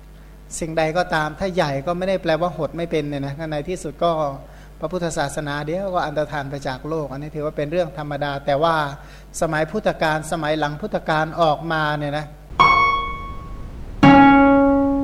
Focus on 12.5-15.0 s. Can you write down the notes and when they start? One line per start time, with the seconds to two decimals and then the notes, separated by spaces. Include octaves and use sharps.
12.60 C#6
14.03 C#4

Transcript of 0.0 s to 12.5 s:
สิ่งใดก็ตามถ้าใหญ่ก็ไม่ได้แปลว่าหดไม่เป็นเนี่ยนะในที่สุดก็พระพุทธศาสนาเดียวก็อันตรธานไปจากโลก อันนี้ถือว่าเป็นเรื่องธรรมดา แต่ว่าสมัยพุทธกาลสมัยหลังพุทธกาลออกมาเนี่ยนะ